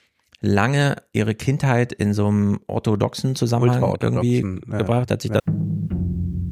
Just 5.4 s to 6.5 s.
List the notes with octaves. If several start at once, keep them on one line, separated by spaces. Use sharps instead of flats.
G#2 D#3 E3 G3
F#1 C2 F2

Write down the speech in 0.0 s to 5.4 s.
lange ihre Kindheit in so einem orthodoxen Zusammenhang irgendwie ja, gebracht, hat sich ja.